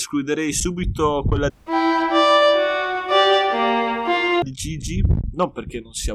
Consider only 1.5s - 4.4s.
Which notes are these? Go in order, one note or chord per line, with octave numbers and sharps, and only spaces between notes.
E4 G5
D5
F#4
G4 D5
A#3
F4